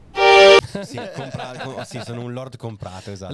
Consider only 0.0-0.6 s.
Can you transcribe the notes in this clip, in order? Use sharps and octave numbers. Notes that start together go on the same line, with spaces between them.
G4 A#4 D5